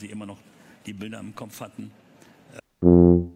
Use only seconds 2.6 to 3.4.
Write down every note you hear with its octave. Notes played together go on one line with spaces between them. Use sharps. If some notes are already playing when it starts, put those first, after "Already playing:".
F2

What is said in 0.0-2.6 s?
sie immer noch die Bilder im Kopf hatten äh,